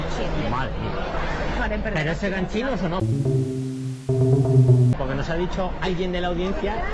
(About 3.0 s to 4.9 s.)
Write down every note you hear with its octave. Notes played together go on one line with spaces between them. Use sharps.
A2
C#3
C3
C3
C3
C#3
C3
B2
B2